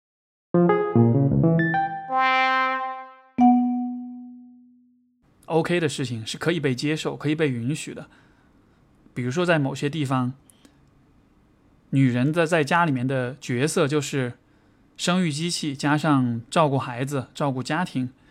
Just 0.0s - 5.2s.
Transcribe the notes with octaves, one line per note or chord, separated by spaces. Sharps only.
F3
G#4
A#2
C#3
C#2
E3
A6
G5
C4
B3 F#5